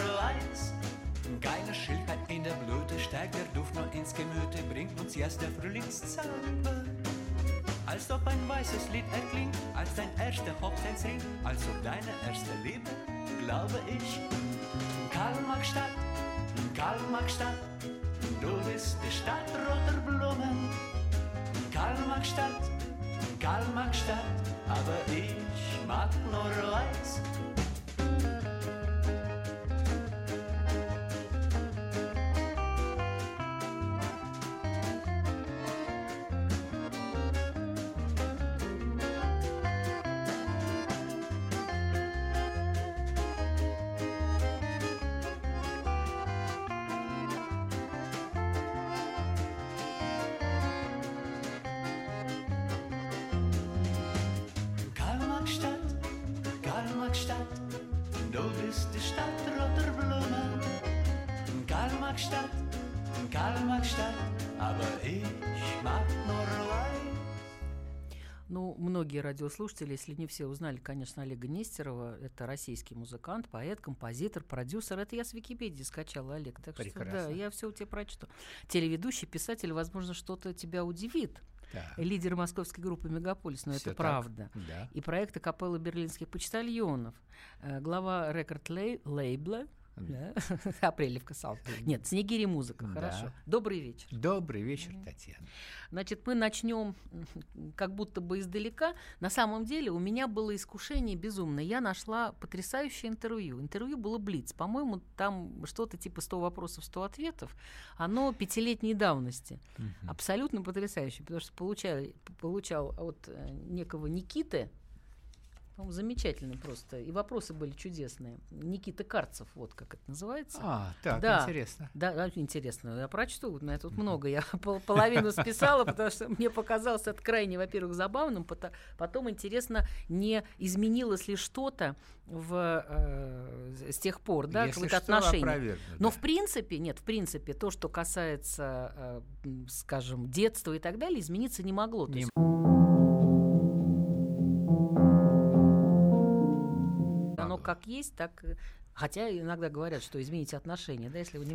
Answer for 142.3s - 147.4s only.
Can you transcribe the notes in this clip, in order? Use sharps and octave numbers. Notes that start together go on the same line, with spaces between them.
E3
F2
C3
F2
E3
F2
C3
F2
E3
F2
C3
F2
F3
A#3
D3
F2
F3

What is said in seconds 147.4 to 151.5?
оно могло. как есть, так... Хотя иногда говорят, что измените отношения, да, если вы не